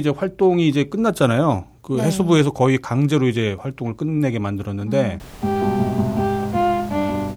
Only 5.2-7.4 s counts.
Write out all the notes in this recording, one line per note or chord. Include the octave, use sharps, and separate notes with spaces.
G#2 G4
G2 B2
G#2 C3
G#2 C3
G#2 G4
G#2 F4
G2 D4
G2 B2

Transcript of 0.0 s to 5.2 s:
이제 활동이 이제 끝났잖아요. 그 네. 해수부에서 거의 강제로 이제 활동을 끝내게 만들었는데